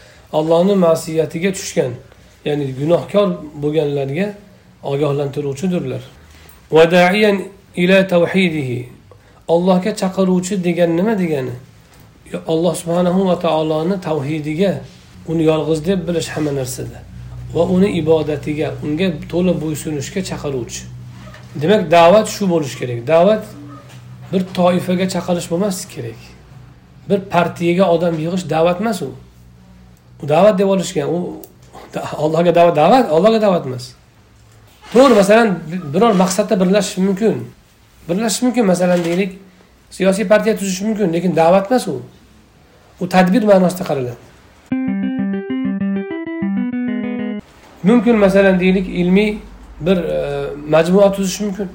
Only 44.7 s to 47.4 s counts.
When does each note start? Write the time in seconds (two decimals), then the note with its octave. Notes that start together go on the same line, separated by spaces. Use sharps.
44.72 C4
44.88 G3
45.03 C4
45.19 G3
45.33 G4
45.50 C4
45.65 G3
45.81 G3
45.96 G4
46.11 E4
46.27 E4
46.42 G3
46.57 B3
46.73 B3
46.88 G#3
47.03 B3
47.19 G#3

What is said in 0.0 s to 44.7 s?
Allohni ma'siyatiga tushgan ya'ni gunohkor bo'lganlarga ogohlantiruvchidirlar ila tavhidihi allohga chaqiruvchi degan nima degani? Alloh subhanahu va taoloni tavhidiga uni yolg'iz deb bilish hamma narsada. Va uni ibodatiga unga to'la bo'ysunishga chaqiruvchi. Demak da'vat shu bo'lishi kerak. Da'vat bir toifaga chaqirish bo'lmasligi kerak. Bir partiyaga odam yig'ish da'vat emas u. Da'vat deb olishgan u allohga da'vat da'vat allohga da'vat emas. To'g'ri masalan biror maqsadda birlashish mumkin. Birlashish mumkin masalan deylik siyosiy partiya tuzish mumkin lekin da'vat emas u. U tadbir ma'nosida qaraladi